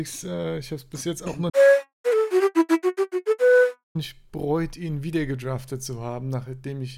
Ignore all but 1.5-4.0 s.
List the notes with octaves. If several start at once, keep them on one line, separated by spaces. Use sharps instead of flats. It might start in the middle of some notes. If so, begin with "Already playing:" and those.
C#5
B4
A4
F#4
G4
E4
E4
F#4
G4
F#4
A4
B4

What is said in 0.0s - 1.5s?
ich's, äh, ich habe es bis jetzt auch noch